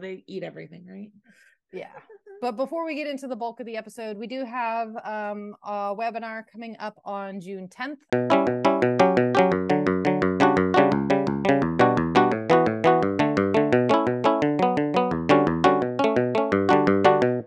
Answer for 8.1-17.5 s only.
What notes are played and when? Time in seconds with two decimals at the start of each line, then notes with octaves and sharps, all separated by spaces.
8.13 B2
8.30 G3 C#4 E4
8.47 B2
8.65 G3 C#4 E4
8.82 B2
8.99 F#3 C#4 G4
9.17 B2
9.35 F#3 C#4 G4
9.52 F#2
9.70 D3 F#3
9.87 F#2
10.05 D3 F#3
10.22 F#2
10.40 C#3 G3 D4 F#4
10.57 F#2
10.74 C#3 G3 D4 F#4
10.92 C#2
11.10 C#3 G3
11.27 C#2
11.45 C#3 G3
11.62 E2
11.79 B2 G3 D4 F#4
11.97 E2
12.15 B2 G3 D4 F#4
12.32 A2
12.50 E3 B3 F#4
12.66 A2
12.84 E3 B3 F#4
13.03 G2
13.19 D3 A3
13.37 G2
13.54 D3 A3
13.73 B2
13.89 A3 C#4 E4
14.07 B2
14.24 A3 C#4 E4
14.42 D3
14.59 F#3 B3
14.77 D3
14.94 F#3 B3
15.11 E2
15.29 D3 G3 C#4 F#4
15.47 E2
15.64 D3 G3 C#4 F#4
15.82 B2
15.99 A3 C#4
16.16 B2
16.35 A3 C#4
16.52 G2
16.69 D3 G3 D4 F#4
16.87 G2
17.04 D3 G3 D4 F#4
17.22 B2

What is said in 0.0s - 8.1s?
They eat everything, right? Yeah. But before we get into the bulk of the episode, we do have um, a webinar coming up on June 10th.